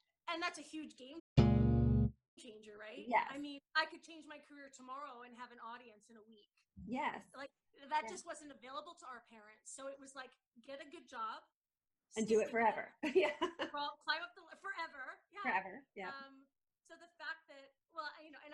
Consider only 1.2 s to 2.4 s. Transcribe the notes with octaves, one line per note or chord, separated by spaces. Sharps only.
C#2 A#2 G#3